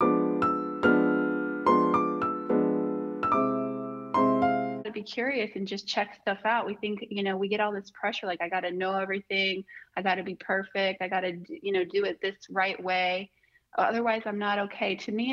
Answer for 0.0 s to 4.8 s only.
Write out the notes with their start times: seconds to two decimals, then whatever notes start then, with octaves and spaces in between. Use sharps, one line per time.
0.01 F3 G#3 B3 D4 D6
0.42 E6
0.83 F3 G#3 B3 D4 F6
1.66 F3 G#3 B3 D4 C6
1.94 D6
2.22 E6
2.49 F3 G#3 B3 D4
3.23 E6
3.32 C3 G#3 C4 E4 D6
4.14 C3 G#3 C4 E4 C6
4.42 F5